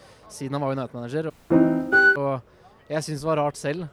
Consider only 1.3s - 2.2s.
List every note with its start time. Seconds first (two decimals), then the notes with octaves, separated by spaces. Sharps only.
1.50 E3 C4 D#4
1.92 G4 F#6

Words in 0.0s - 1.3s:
siden han var United-manager.